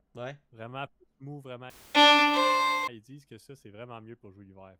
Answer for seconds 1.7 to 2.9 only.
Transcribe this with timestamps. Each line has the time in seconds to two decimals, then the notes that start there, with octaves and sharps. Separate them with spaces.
1.94 D4
2.33 C5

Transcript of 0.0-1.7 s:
Ouais. Vraiment smooth, vraiment.